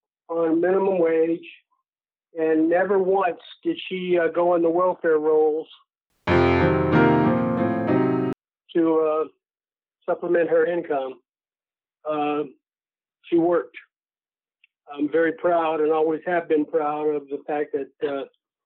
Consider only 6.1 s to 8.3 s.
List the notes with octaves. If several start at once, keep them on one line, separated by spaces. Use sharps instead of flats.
F2 C3 F3
C3 D#3 F#3 C4
C3 D#3 A#3 F4 A#4
A#2 F3 C4
A2 F3 C4 F4
C3 F#3 C4 D#4